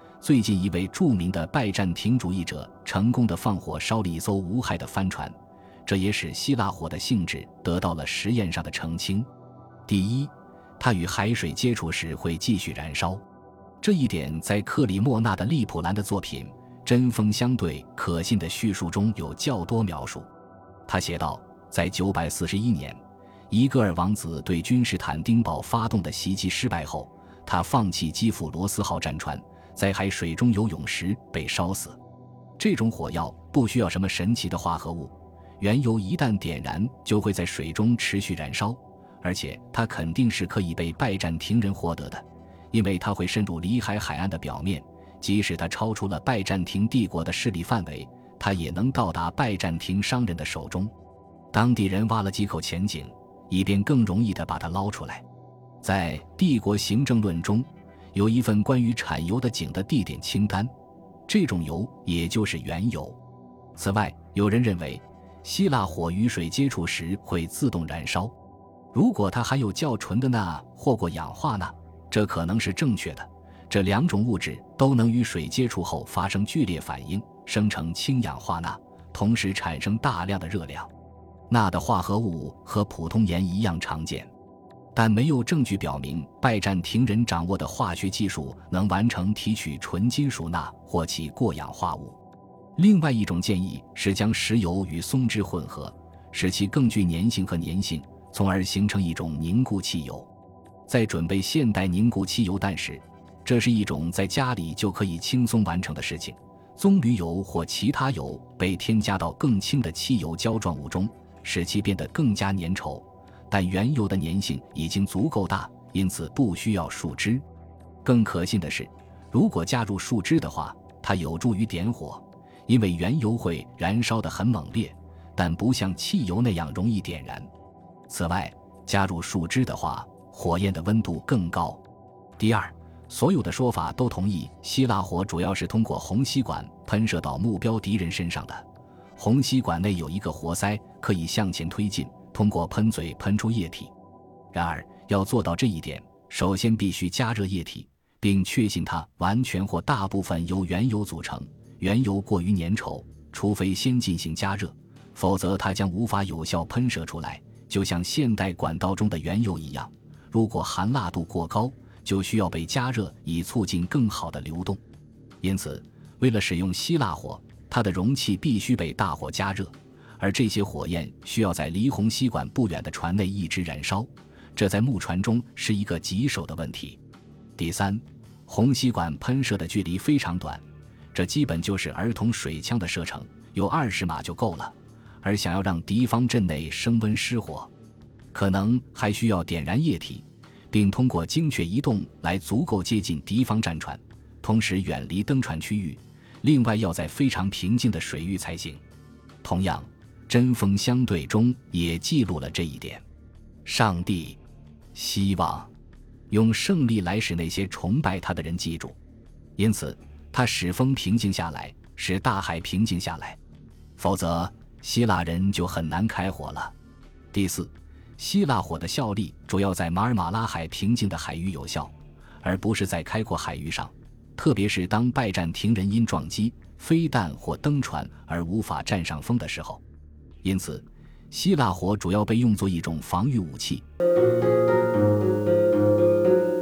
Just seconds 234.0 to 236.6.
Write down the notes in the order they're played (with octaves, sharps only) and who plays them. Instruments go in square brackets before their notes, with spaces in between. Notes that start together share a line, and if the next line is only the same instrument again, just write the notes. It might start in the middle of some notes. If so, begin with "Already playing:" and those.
Already playing: [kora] F3 D#4
A#2 F#4
F3 G#4
F#3 A#4
G#2
F#3
F3
G#2
F3
F#3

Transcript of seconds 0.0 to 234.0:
最近，一位著名的拜占庭主义者成功的放火烧了一艘无害的帆船。这也使希腊火的性质得到了实验上的澄清。第一，它与海水接触时会继续燃烧，这一点在克里莫纳的利普兰的作品《针锋相对：可信的叙述》中有较多描述。他写道，在941年，伊戈尔王子对君士坦丁堡发动的袭击失败后，他放弃基辅罗斯号战船，在海水中游泳时被烧死。这种火药不需要什么神奇的化合物。原油一旦点燃，就会在水中持续燃烧，而且它肯定是可以被拜占庭人获得的，因为它会渗入里海海岸的表面。即使它超出了拜占庭帝国的势力范围，它也能到达拜占庭商人的手中。当地人挖了几口浅井，以便更容易地把它捞出来。在《帝国行政论》中，有一份关于产油的井的地点清单，这种油也就是原油。此外，有人认为。希腊火与水接触时会自动燃烧，如果它含有较纯的钠或过氧化钠，这可能是正确的。这两种物质都能与水接触后发生剧烈反应，生成氢氧化钠，同时产生大量的热量。钠的化合物和普通盐一样常见。但没有证据表明拜占庭人掌握的化学技术能完成提取纯金属钠或其过氧化物。另外一种建议是将石油与松脂混合，使其更具粘性和粘性，从而形成一种凝固汽油。在准备现代凝固汽油弹时，这是一种在家里就可以轻松完成的事情。棕榈油或其他油被添加到更轻的汽油胶状物中，使其变得更加粘稠。但原油的粘性已经足够大，因此不需要树脂。更可信的是，如果加入树脂的话，它有助于点火，因为原油会燃烧得很猛烈，但不像汽油那样容易点燃。此外，加入树脂的话，火焰的温度更高。第二，所有的说法都同意，希腊火主要是通过红吸管喷射到目标敌人身上的。红吸管内有一个活塞，可以向前推进。通过喷嘴喷出液体，然而要做到这一点，首先必须加热液体，并确信它完全或大部分由原油组成。原油过于粘稠，除非先进行加热，否则它将无法有效喷射出来，就像现代管道中的原油一样。如果含蜡度过高，就需要被加热以促进更好的流动。因此，为了使用希腊火，它的容器必须被大火加热。而这些火焰需要在离红吸管不远的船内一直燃烧，这在木船中是一个棘手的问题。第三，红吸管喷射的距离非常短，这基本就是儿童水枪的射程，有二十码就够了。而想要让敌方阵内升温失火，可能还需要点燃液体，并通过精确移动来足够接近敌方战船，同时远离登船区域。另外，要在非常平静的水域才行。同样。针锋相对中也记录了这一点。上帝希望用胜利来使那些崇拜他的人记住，因此他使风平静下来，使大海平静下来，否则希腊人就很难开火了。第四，希腊火的效力主要在马尔马拉海平静的海域有效，而不是在开阔海域上，特别是当拜占庭人因撞击飞弹或登船而无法占上风的时候。因此，希腊火主要被用作一种防御武器，